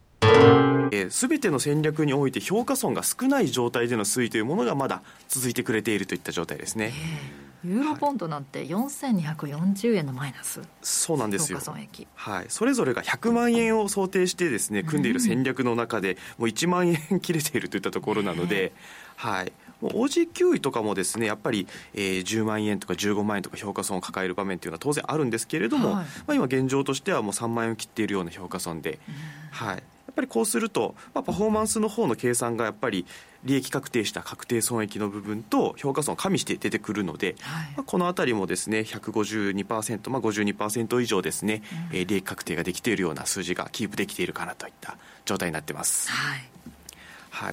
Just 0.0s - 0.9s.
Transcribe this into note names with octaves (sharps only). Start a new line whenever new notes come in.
A2
A#2
F#2
C3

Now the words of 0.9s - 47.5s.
すべ、えー、ての戦略において評価損が少ない状態での推移というものがまだ続いてくれているといった状態ですね、ユーロポンドなんて4240円のマイナス、そうなんですよ、はい、それぞれが100万円を想定してですね組んでいる戦略の中でもう1万円切れているといったところなので、はい、もう OG 9位とかかもですねやっぱり、えー、10万円とか15万円とか評価損を抱える場面というのは当然あるんですけれども、はい、まあ、今現状としてはもう3万円を切っているような評価損で、はい。やっぱりこうすると、まあ、パフォーマンスの方の計算がやっぱり 利益確定した確定損益の部分と評価損を加味して出てくるので、はい、まあ、このあたりもですね152%、まあ、52%以上ですね、うん、えー、利益確定ができているような数字がキープできているかなといった状態になってます。はいはい。